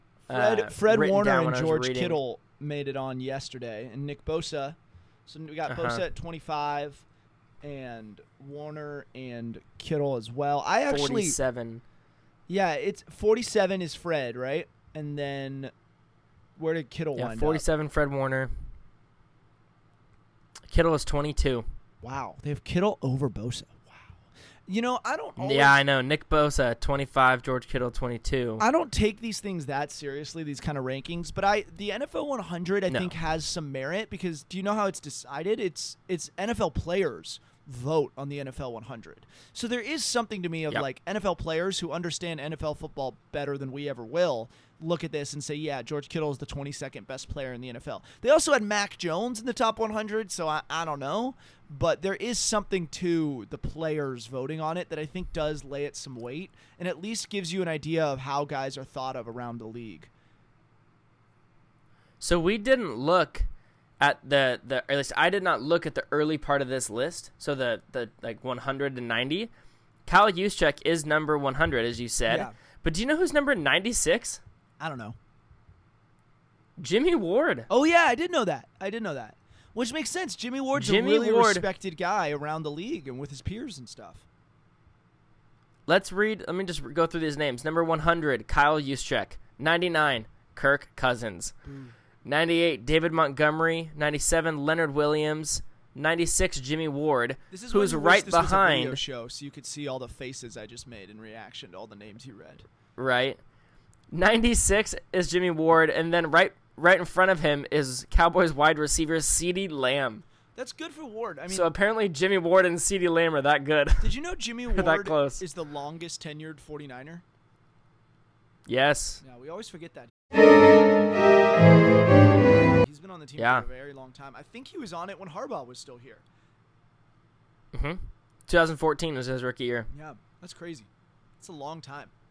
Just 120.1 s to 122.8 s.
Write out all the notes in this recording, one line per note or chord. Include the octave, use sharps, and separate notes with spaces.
G#3 C#4 D4 A4 A#4 D#5
G#3
G4 A#4 D#5 E5
A2 E3 G#4 C5
G#2 D4 G4 C#5
D#2 G#2 E3 C4 B4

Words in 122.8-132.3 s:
He's been on the team Yeah. for a very long time. I think he was on it when Harbaugh was still here. hmm 2014 was his rookie year. Yeah, that's crazy. It's a long time.